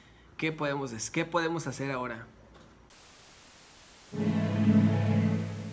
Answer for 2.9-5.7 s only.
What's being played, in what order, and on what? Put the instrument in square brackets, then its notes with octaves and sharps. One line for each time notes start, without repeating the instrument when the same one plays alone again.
[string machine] G#2 C#3 E3 G#3 A3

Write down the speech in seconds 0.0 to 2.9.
¿qué podemos, qué podemos hacer ahora?